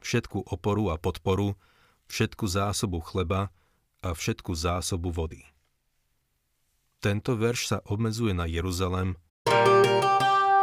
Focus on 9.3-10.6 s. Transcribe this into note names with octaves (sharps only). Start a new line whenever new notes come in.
A#2 G3 A#4
G4
A#4
G4
G4